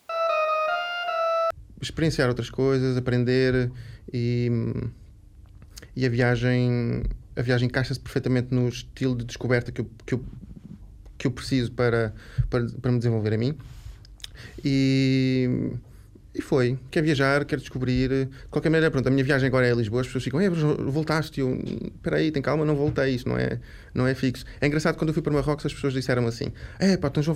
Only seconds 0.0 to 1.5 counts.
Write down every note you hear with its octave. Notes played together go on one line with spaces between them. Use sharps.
E5
D#5
D#5
F5
E5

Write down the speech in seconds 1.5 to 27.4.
experienciar outras coisas, aprender e, e a viagem a viagem encaixa-se perfeitamente no estilo de descoberta que eu, que eu, que eu preciso para, para, para me desenvolver a mim. E, e foi. Quer viajar, quer descobrir. De qualquer maneira, pronto, a minha viagem agora é a Lisboa. As pessoas ficam, voltaste? Eu, espera aí, tem calma, não voltei. Isto não é, não é fixo. É engraçado, quando eu fui para Marrocos, as pessoas disseram assim: é pá, então João,